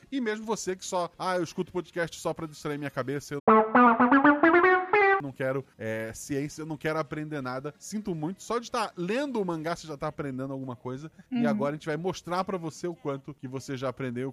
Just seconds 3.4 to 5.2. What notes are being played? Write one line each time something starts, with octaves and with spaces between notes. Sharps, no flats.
A3
B3
A#3
B3
C#4
D4
E4
F4
F#4
G#4
G4